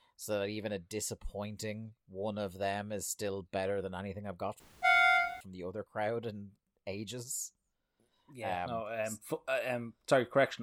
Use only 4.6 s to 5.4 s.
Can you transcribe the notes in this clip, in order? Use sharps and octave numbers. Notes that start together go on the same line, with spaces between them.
F5 F#5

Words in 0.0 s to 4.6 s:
so that even a disappointing one of them is still better than anything I've got